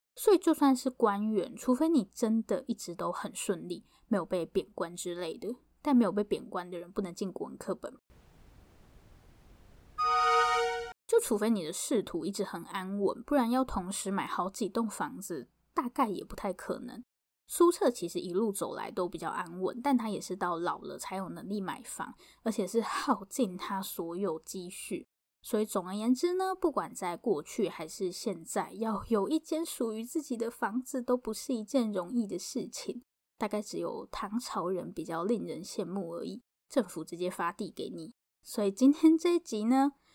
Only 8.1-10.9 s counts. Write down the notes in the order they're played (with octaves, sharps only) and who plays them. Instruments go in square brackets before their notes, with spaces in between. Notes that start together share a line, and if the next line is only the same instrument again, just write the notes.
[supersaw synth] A#4 F#5 [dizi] D#6